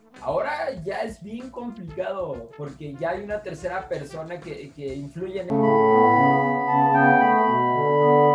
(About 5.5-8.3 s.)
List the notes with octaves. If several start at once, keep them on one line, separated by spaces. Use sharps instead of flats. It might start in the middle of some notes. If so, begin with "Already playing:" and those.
Already playing: C#3 A3
A2 B5
B3
C#3
B3
C#3 A5
B3 G5
A3 B5
B2
D3
B3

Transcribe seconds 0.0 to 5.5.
Ahora ya es bien complicado porque ya hay una tercera persona que, que influye en